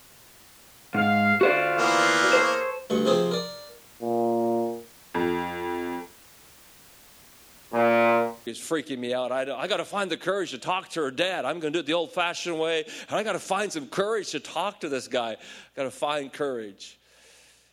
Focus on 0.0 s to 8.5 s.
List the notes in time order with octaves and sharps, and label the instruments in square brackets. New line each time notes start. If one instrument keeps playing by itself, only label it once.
[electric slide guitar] G#2 [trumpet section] F5
[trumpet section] F4 F5 [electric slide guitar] F#4 C5 D5
[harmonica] E3 A#3 B3
[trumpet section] G#4 A4 C#5 [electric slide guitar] C5
[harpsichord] D2 G2 C#6
C3 F3 C4 G4 G#4 C5
A#4 D5
[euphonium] A#2
[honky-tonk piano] F2
[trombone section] A#2